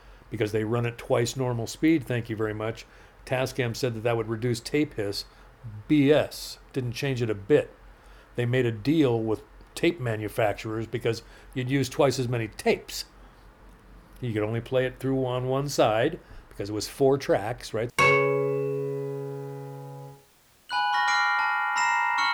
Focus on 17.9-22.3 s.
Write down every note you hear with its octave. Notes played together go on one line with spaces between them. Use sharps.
C#3 B4 C#5 E7
G#5 B5 F#6 F#7
B5 C#6 F6 A#6
D6 F6 A#6 C7 D7
A5
A#5 B5 E6 A#6 C7 E7
C#6 E6 F6 C#7 F#7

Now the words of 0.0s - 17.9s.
because they run at twice normal speed. Thank you very much. Tascam said that that would reduce tape hiss. BS. Didn't change it a bit. They made a deal with tape manufacturers because you'd use twice as many tapes. You could only play it through on one side because it was four tracks, right?